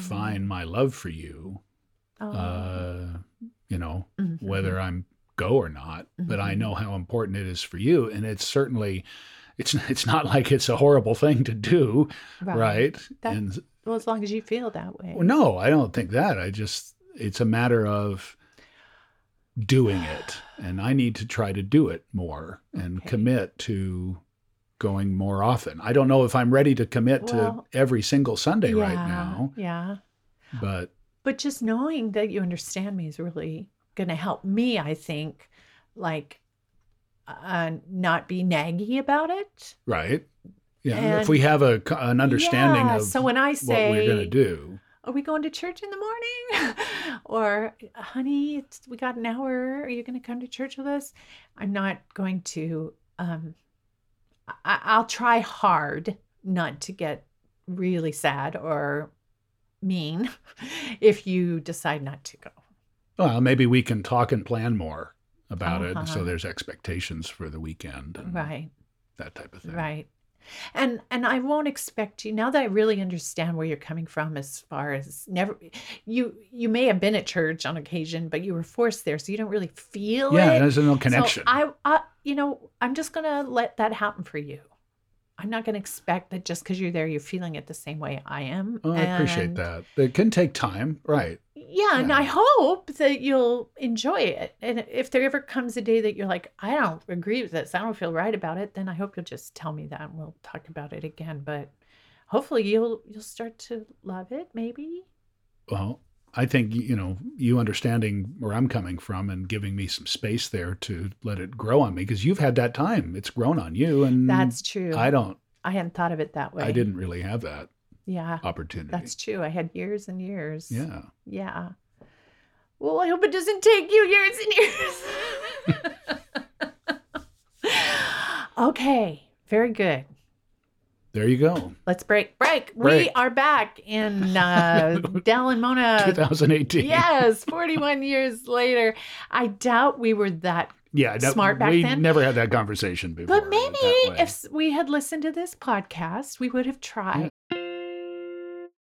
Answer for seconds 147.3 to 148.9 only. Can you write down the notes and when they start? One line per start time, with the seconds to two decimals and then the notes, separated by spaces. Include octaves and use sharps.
147.52 F4 C5